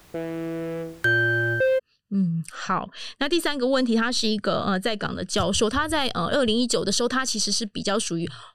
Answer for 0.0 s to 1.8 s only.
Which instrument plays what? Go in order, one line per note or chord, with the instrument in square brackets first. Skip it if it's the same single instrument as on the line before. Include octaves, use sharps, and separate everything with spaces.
[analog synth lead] E3
[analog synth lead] A#2 [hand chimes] G6
[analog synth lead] C5